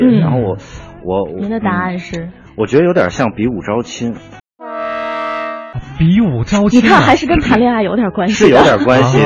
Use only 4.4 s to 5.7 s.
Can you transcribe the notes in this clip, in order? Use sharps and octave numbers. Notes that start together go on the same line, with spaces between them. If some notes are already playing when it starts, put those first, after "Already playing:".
A#3 D#4 E5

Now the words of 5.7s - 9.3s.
比武招亲，你看还是跟谈恋爱有点关系，是有点关系。